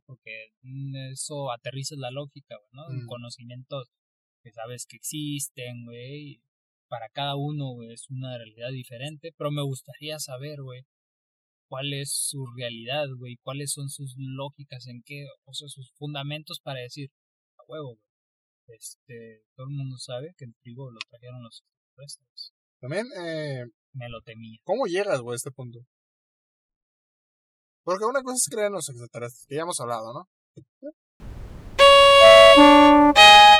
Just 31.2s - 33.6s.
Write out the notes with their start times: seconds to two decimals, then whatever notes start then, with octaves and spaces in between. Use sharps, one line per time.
31.79 C#5
32.21 E5
32.56 D4
33.16 D#5 G#5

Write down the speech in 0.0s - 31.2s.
Porque eso aterriza la lógica, ¿no? Mm. conocimientos que sabes que existen, güey. Para cada uno, es una realidad diferente, pero me gustaría saber, güey, cuál es su realidad, güey, cuáles son sus lógicas, en qué, o sea, sus fundamentos para decir, a huevo, güey. Este, todo el mundo sabe que el trigo lo trajeron los extraterrestres. también, eh, Me lo temía. ¿cómo llegas, güey, a este punto? Porque una cosa es creer en los extraterrestres, que ya hemos hablado, ¿no?